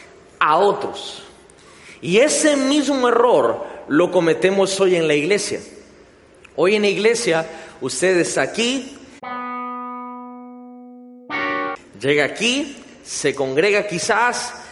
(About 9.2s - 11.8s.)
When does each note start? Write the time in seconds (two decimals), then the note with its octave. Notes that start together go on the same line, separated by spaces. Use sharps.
9.23 B3
11.29 D4 F#4 G4 A#4 C#5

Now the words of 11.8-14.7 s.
llega aquí, se congrega quizás